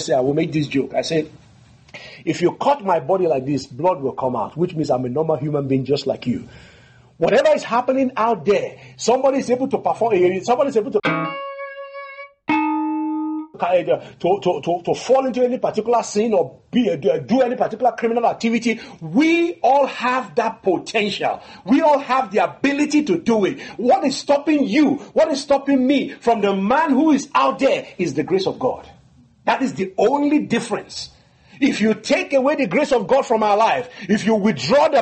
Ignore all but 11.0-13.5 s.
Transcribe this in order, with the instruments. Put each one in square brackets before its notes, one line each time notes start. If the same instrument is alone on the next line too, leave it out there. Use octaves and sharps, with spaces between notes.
[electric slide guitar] E3 C#4 D#4 A#4 C5
C#5
D#4 A5